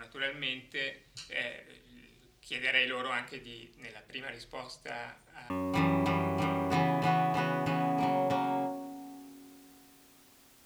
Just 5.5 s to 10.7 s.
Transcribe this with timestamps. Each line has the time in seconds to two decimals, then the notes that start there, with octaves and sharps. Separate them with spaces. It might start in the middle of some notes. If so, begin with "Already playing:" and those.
Already playing: F#2
5.74 F#2 E3 G3
6.06 F#2 E3 G3
6.38 F#2 E3 G3
6.70 C#3 E3 B3 F#4
7.02 C#3 E3 B3 F#4
7.34 C#3 E3 B3 F#4
7.66 C#3 E3 B3 F#4
7.98 C#3 F#3 A#3
8.30 C#3 F#3 A#3